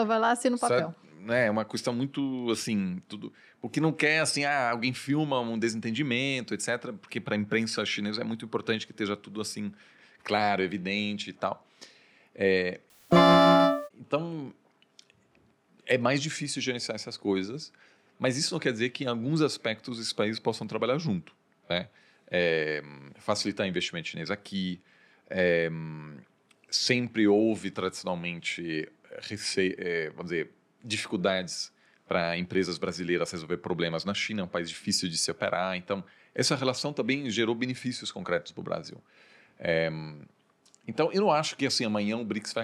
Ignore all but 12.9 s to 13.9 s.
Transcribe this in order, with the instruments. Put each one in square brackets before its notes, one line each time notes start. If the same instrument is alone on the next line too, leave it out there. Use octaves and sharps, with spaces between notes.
[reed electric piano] F3 C6 [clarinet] C#4 [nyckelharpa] D5 [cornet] E5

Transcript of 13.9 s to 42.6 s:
então é mais difícil gerenciar essas coisas, mas isso não quer dizer que em alguns aspectos esses países possam trabalhar junto, né? É, facilitar investimento chinês aqui. É, sempre houve tradicionalmente é, vamos dizer dificuldades para empresas brasileiras resolver problemas na China, é um país difícil de se operar. Então, essa relação também gerou benefícios concretos para o Brasil. É, então, eu não acho que assim amanhã o BRICS vai